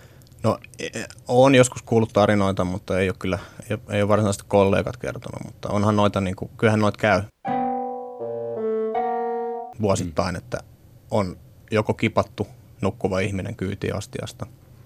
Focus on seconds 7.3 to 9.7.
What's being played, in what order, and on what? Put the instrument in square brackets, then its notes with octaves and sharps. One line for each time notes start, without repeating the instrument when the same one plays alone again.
[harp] B3 C#5 G5
[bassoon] A#2
A3
[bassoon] A#3 [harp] F#5